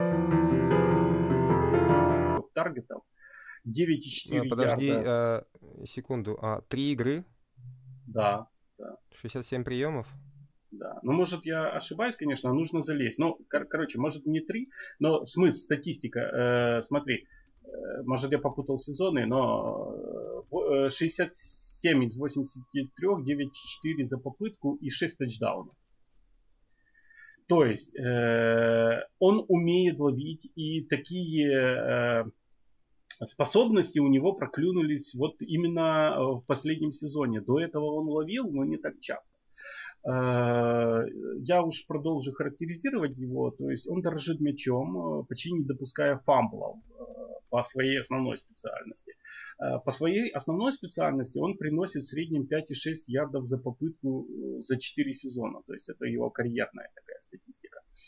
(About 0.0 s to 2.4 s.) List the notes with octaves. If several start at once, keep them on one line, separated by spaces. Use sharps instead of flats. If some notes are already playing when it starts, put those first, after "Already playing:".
Already playing: F3 B4 D5
E2
E2
C3
F3 G#4 B4
E2
E2
C3
F2 A4
G#4
E3 F4 A4
F2 D4 F4
E3 E4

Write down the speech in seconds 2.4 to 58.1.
таргетов, 9,4 Подожди ярда. э, секунду, а три игры? Да, да. 67 приемов? Да. Ну, может, я ошибаюсь, конечно, нужно залезть. Ну, кор- короче, может не три, но смысл, статистика. Э, смотри, э, может, я попутал сезоны, но 67 из 83, 9-4 за попытку и 6 тачдаунов. То есть э, он умеет ловить и такие э, способности у него проклюнулись вот именно в последнем сезоне. До этого он ловил, но не так часто. Э, я уж продолжу характеризировать его. То есть он дорожит мячом, э, почти не допуская фамблов э, по своей основной специальности. По своей основной специальности он приносит в среднем 5,6 ярдов за попытку за 4 сезона. То есть это его карьерная такая статистика.